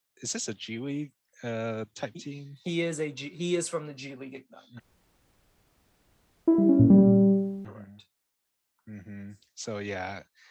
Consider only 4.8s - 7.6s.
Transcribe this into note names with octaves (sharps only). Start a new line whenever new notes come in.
E4
G3
C#4
A#2
G3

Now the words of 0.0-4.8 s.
is this a G League uh, type team? He is a G, he is from the G League Ignite, Mhm.